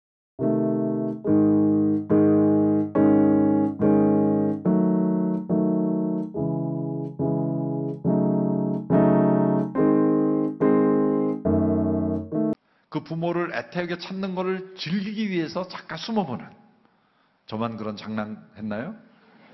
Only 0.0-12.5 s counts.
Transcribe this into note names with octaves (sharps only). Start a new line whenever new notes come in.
C3 D#3 A3
G#2 D#3 G#3
G#2 D#3 G#3
G#2 D#3 G#3 C#4
G#2 D#3 G#3 C#4
D#3 F#3 A3
D#3 F#3 A3
C#3 E3 G#3
C#3 E3 G#3
C#3 F#3 A3 D#4
C#3 F#3 A3 D#4
D#3 G#3 C4
D#3 G#3 C4
F#2 D#3 A3
D#3 A3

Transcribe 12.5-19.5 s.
그 부모를 애타게 찾는 것을 즐기기 위해서 잠깐 숨어보는 저만 그런 장난 했나요?